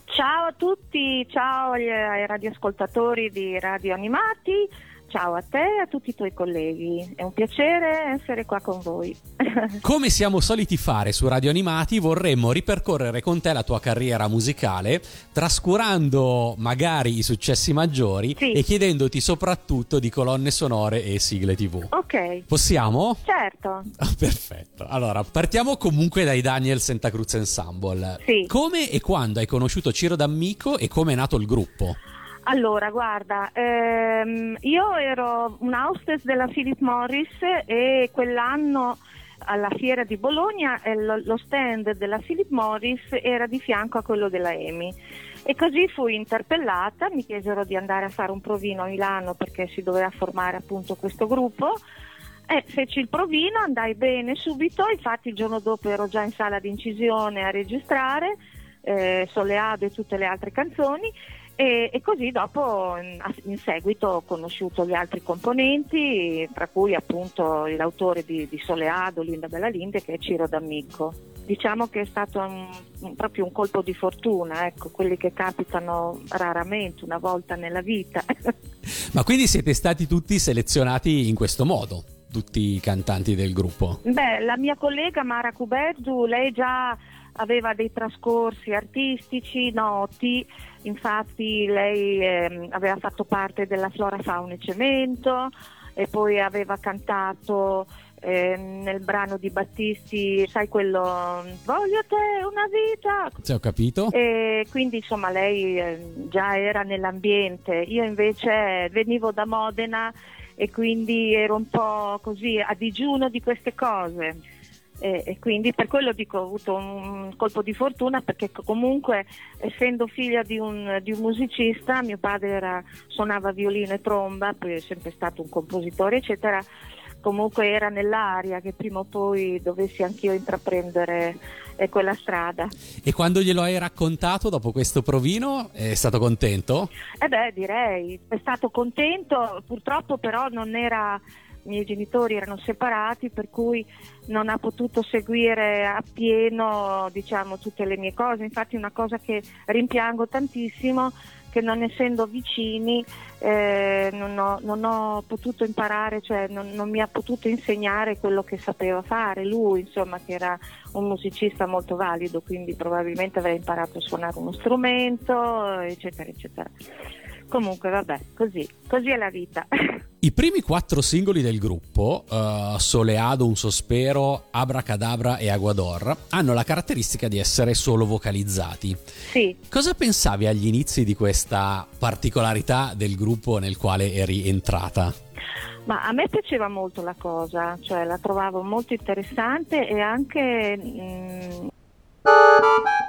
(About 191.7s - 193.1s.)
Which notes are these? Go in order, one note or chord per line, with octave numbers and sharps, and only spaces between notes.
G#4 A4 D5 G#5 F#6
A4 B5 D6 F6
G5 G#5